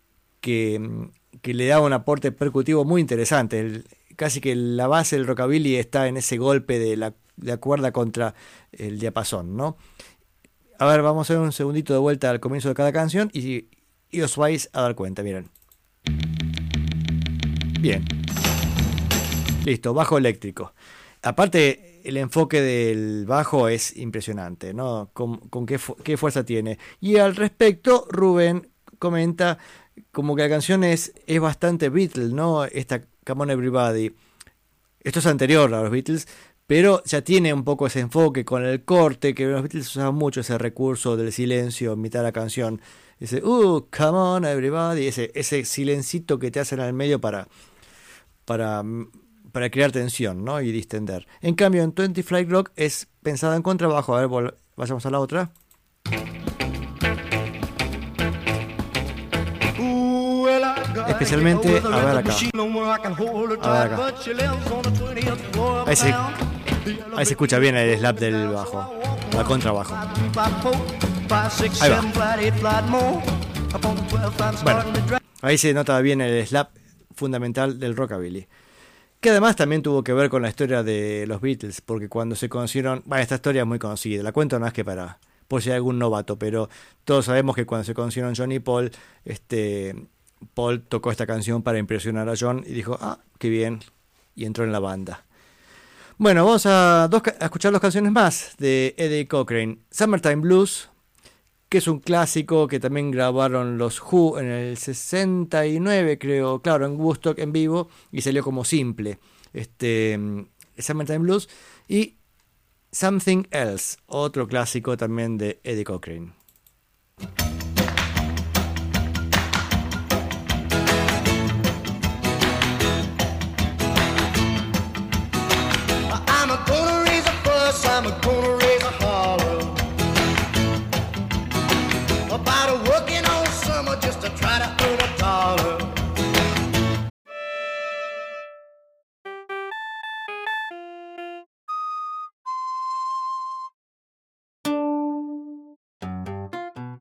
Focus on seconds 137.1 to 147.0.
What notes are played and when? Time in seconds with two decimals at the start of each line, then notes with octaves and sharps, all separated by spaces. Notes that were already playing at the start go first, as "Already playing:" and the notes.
137.31 D5 E5
139.25 G4
139.49 G4
139.71 A5
140.03 A5
140.28 G#4
140.46 A5
140.70 F4
141.17 F4
141.68 D#6
142.45 C6
144.65 D4
146.02 F#2
146.26 G2
146.53 F4
146.76 B2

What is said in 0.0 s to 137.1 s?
que, le da un aporte percutivo muy interesante. casi que la base del rockabilly está en ese golpe de la, cuerda contra el diapasón, ¿no? A ver, vamos a hacer un segundito de vuelta al comienzo de cada canción y, y os vais a dar cuenta, miren. Bien. Listo, bajo eléctrico. Aparte, el enfoque del bajo es impresionante, ¿no? Con, qué, fuerza tiene. Y al respecto, Rubén comenta como que la canción es, es bastante Beatles, ¿no? Esta Come on Everybody. Esto es anterior a los Beatles, pero ya tiene un poco ese enfoque con el corte, que los Beatles usaban mucho ese recurso del silencio en mitad de la canción. Ese, uh, come on everybody, ese, ese silencito que te hacen al medio para, para, para crear tensión ¿no? y distender. En cambio, en 20 Flight Rock es pensada en contrabajo. A ver, vayamos a la otra. Especialmente, a ver acá. A ver acá. Ahí se escucha bien el slap del bajo, la contrabajo. Ahí va. Bueno, ahí se nota bien el slap fundamental del rockabilly. Que además también tuvo que ver con la historia de los Beatles, porque cuando se conocieron, bueno, esta historia es muy conocida, la cuento es que para, por si hay algún novato, pero todos sabemos que cuando se conocieron John y Paul, este, Paul tocó esta canción para impresionar a John y dijo, ah, qué bien, y entró en la banda. Bueno, vamos a, escuchar dos canciones más de Eddie Cochrane. Summertime Blues, que es un clásico que también grabaron los Who en el 69, creo, claro, en Woodstock en vivo, y salió como simple. Este, Summertime Blues. Y Something Else, otro clásico también de Eddie Cochrane. Fuss, I'm gonna raise a holler About a working all summer just to try to earn a dollar.